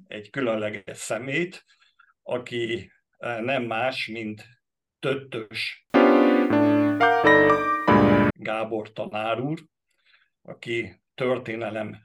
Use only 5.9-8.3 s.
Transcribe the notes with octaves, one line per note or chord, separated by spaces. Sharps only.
B3 C#4 D4 F4 G4 C5
A2 D4
A#4 F5 F#5 A#5 D6 G6
G1 D#4 A4 D5 B5 A#6
D6
D2 G2 A#2 G#3 D5 B5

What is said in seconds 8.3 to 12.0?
Gábor tanár úr, aki történelem